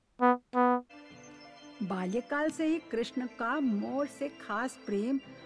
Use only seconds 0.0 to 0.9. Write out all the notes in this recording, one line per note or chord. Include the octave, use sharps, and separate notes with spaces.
B3
B3